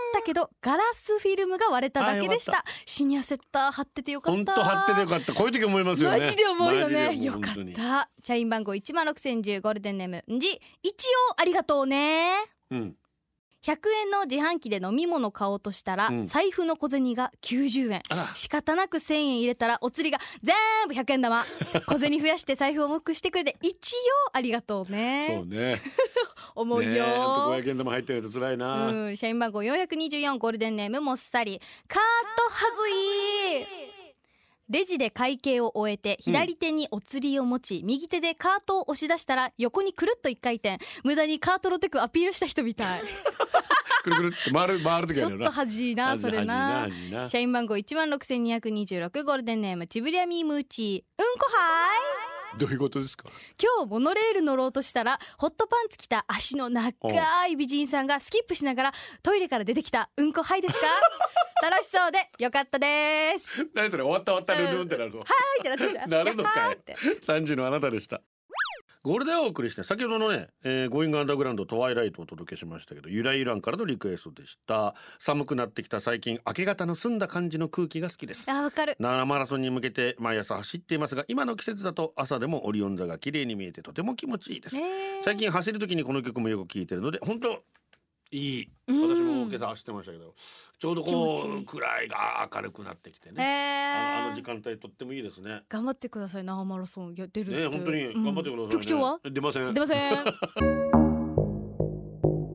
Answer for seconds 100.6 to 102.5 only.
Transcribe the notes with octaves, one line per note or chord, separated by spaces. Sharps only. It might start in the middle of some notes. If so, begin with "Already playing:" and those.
Already playing: D#2 C#5
D#2
G#1
G#1
G#1